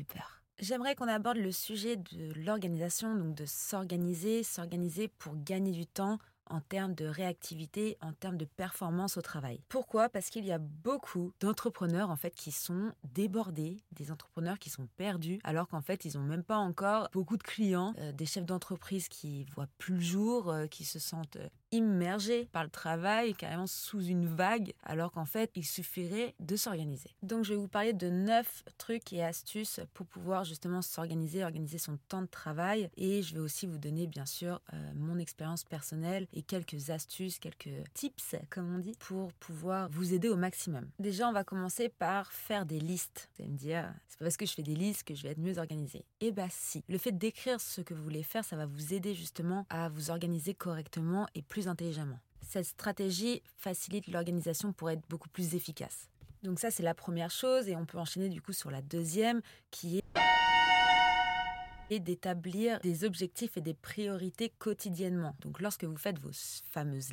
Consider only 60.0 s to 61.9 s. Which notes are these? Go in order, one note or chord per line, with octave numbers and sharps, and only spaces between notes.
F#5 A#5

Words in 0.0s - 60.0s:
peur. J'aimerais qu'on aborde le sujet de l'organisation, donc de s'organiser, s'organiser pour gagner du temps en termes de réactivité, en termes de performance au travail. Pourquoi? Parce qu'il y a beaucoup d'entrepreneurs en fait qui sont débordés, des entrepreneurs qui sont perdus, alors qu'en fait ils n'ont même pas encore beaucoup de clients, euh, des chefs d'entreprise qui voient plus le jour, euh, qui se sentent euh, immergés par le travail, carrément sous une vague, alors qu'en fait, il suffirait de s'organiser. Donc, je vais vous parler de neuf trucs et astuces pour pouvoir justement s'organiser, organiser son temps de travail. Et je vais aussi vous donner, bien sûr, mon expérience personnelle et quelques astuces, quelques tips, comme on dit, pour pouvoir vous aider au maximum. Déjà, on va commencer par faire des listes. Vous allez me dire, c'est pas parce que je fais des listes que je vais être mieux organisé. Eh bien, si. Le fait d'écrire ce que vous voulez faire, ça va vous aider justement à vous organiser correctement et plus intelligemment. Cette stratégie facilite l'organisation pour être beaucoup plus efficace. Donc ça, c'est la première chose et on peut enchaîner du coup sur la deuxième qui